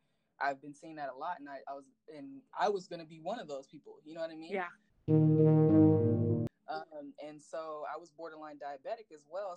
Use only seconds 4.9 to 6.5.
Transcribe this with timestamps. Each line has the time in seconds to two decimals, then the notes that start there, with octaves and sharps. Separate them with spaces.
5.08 A#2 D#3
5.38 D#3
5.69 G#2 D#3
5.99 A#2
6.30 A#2